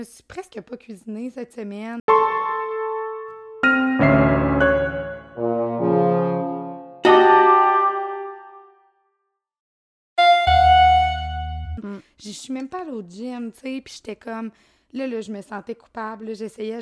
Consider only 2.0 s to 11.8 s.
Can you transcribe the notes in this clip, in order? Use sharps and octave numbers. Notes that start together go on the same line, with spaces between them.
A4 A5 C6 C#6
C4 F6 A#6 D#7
A1 D2 C#4 E5 C7
C#5 F#6
A#2
C#3 F3
F#4 G4 D5 D#5 A5 A#5
F5
D#2 F#5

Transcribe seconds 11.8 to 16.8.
Mm. Je suis même pas allée au gym, tu sais. Puis j'étais comme, là, là, je me sentais coupable. là. J'essayais,